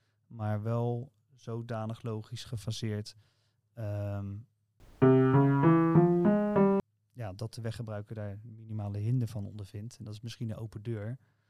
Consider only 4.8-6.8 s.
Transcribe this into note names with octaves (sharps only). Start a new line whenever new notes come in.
C3
C#3
E3
F3
G#3
G3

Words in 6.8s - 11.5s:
ja, dat de weggebruiker daar minimale hinder van ondervindt. En dat is misschien een open deur,